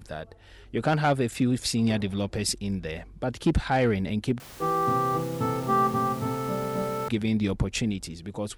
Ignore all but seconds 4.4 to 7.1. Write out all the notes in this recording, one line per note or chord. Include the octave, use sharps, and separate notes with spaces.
E3 G4
C3
E3
C3 A4
A3 G4
C3 G4
C3 A4
G3
G3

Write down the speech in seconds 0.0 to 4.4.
that. You can have a few senior developers in there, but keep hiring and keep